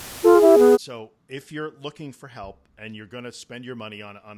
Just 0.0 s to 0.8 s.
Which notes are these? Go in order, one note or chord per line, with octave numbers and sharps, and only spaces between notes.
F4 A4
G#4
E4 G4
B3 G#4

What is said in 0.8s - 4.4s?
So if you're looking for help and you're going to spend your money on on